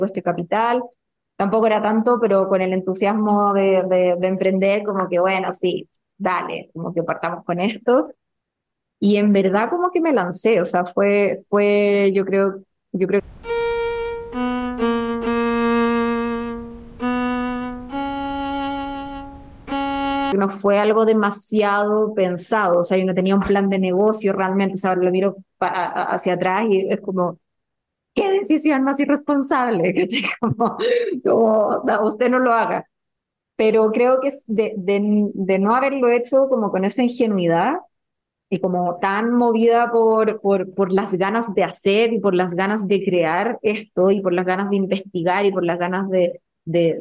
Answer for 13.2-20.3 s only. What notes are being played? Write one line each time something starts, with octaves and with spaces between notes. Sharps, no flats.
A#4
B3
A#3
A#3
B3
C#4
C#4